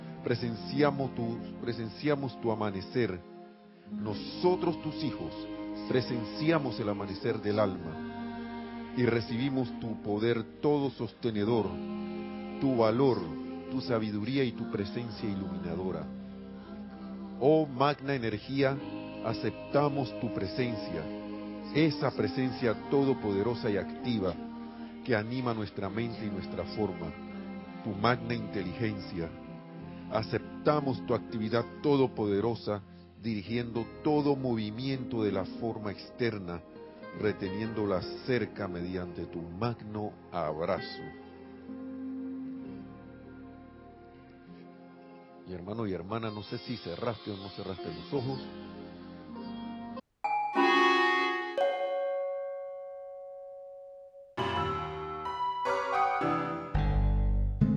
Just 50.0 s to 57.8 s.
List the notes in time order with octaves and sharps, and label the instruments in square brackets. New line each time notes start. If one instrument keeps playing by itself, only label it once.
[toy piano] G#5
[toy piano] C#4 F4 B5 [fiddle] F#4 G#4
[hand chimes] C#5 F#5
[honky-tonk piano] F#2 A#2 G3 B5 F#7
D#2 E6
B5
B4 C#5 A#5 C#6 D6 F6
F#5 G5 D#6 C#7
F1 E3 D4 E6
[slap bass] G1 D3
D3 G#3 A3 C4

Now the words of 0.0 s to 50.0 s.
Presenciamos tu, presenciamos tu amanecer. Nosotros, tus hijos, presenciamos el amanecer del alma y recibimos tu poder todo sostenedor, tu valor, tu sabiduría y tu presencia iluminadora. Oh magna energía, aceptamos tu presencia, esa presencia todopoderosa y activa que anima nuestra mente y nuestra forma, tu magna inteligencia. Aceptamos tu actividad todopoderosa dirigiendo todo movimiento de la forma externa, reteniéndola cerca mediante tu magno abrazo. Y hermano y hermana, no sé si cerraste o no cerraste los ojos,